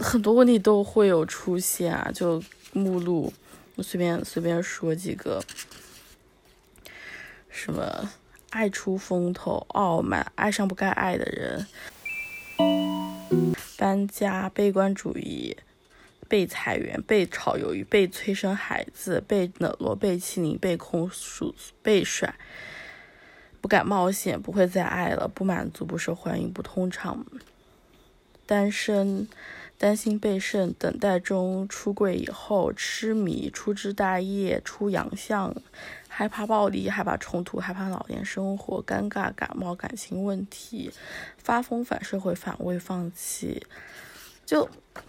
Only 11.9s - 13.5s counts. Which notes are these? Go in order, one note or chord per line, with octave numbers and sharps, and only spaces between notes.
D7 E7
F#3 D4 E5 A#5 B5 F#7
E3 B3 F4 F#4